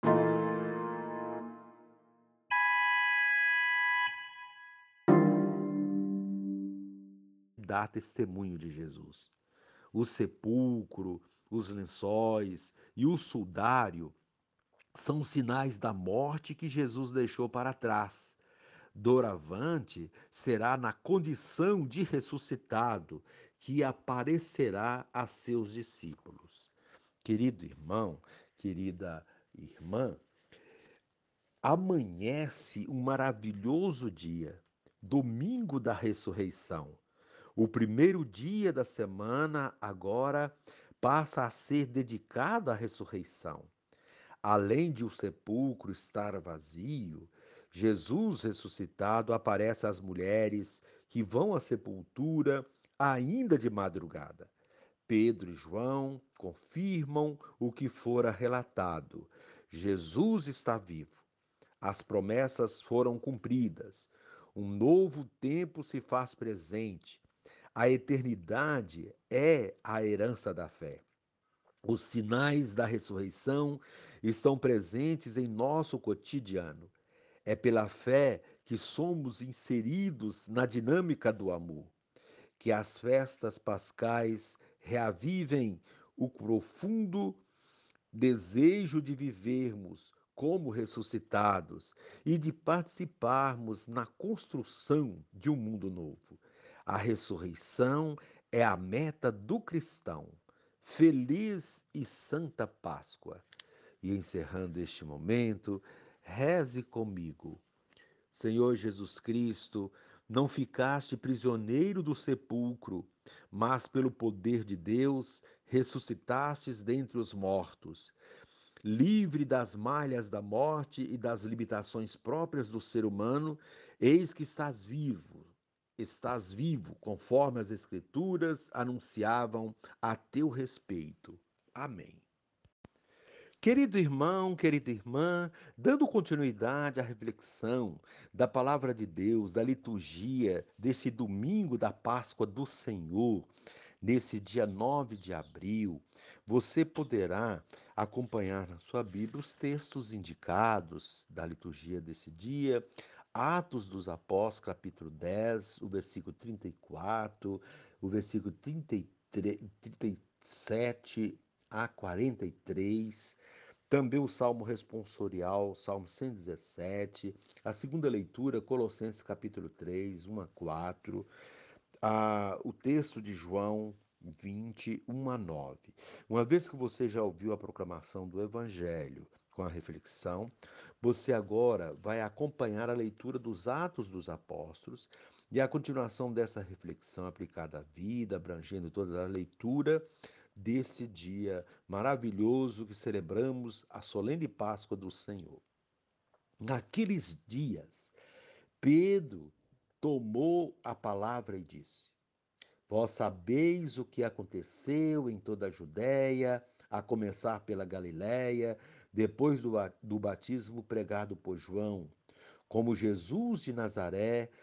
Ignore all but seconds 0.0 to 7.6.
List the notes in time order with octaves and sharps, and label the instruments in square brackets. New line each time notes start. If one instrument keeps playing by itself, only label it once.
[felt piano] A#2 E3 A3 D#4 F4
[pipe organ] G#5 B5
[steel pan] D#3 E3 F4 [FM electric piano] G3 D4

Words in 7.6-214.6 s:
dar testemunho de Jesus. O sepulcro, os lençóis e o sudário são sinais da morte que Jesus deixou para trás Doravante será na condição de ressuscitado que aparecerá a seus discípulos. Querido irmão, querida irmã, amanhece um maravilhoso dia, domingo da ressurreição. O primeiro dia da semana agora passa a ser dedicado à ressurreição. Além de o sepulcro estar vazio, Jesus ressuscitado aparece às mulheres que vão à sepultura ainda de madrugada. Pedro e João confirmam o que fora relatado. Jesus está vivo. As promessas foram cumpridas. Um novo tempo se faz presente. A eternidade é a herança da fé. Os sinais da ressurreição estão presentes em nosso cotidiano. É pela fé que somos inseridos na dinâmica do amor. Que as festas pascais reavivem o profundo desejo de vivermos como ressuscitados e de participarmos na construção de um mundo novo. A ressurreição é a meta do cristão. Feliz e Santa Páscoa. E encerrando este momento, reze comigo. Senhor Jesus Cristo, não ficaste prisioneiro do sepulcro, mas pelo poder de Deus ressuscitastes dentre os mortos. Livre das malhas da morte e das limitações próprias do ser humano, eis que estás vivo, estás vivo, conforme as Escrituras anunciavam a teu respeito. Amém. Querido irmão, querida irmã, dando continuidade à reflexão da palavra de Deus, da liturgia desse domingo da Páscoa do Senhor, nesse dia 9 de abril, você poderá acompanhar na sua Bíblia os textos indicados da liturgia desse dia, Atos dos Apóstolos, capítulo 10, o versículo 34, o versículo 33, 37 a 43. Também o Salmo responsorial, Salmo 117. A segunda leitura, Colossenses capítulo 3, 1 a 4. Ah, o texto de João 20, 1 a 9. Uma vez que você já ouviu a proclamação do Evangelho com a reflexão, você agora vai acompanhar a leitura dos Atos dos Apóstolos e a continuação dessa reflexão aplicada à vida, abrangendo toda a leitura desse dia maravilhoso que celebramos a solene Páscoa do Senhor. Naqueles dias, Pedro tomou a palavra e disse: Vós sabeis o que aconteceu em toda a Judéia, a começar pela Galiléia, depois do, do batismo pregado por João, como Jesus de Nazaré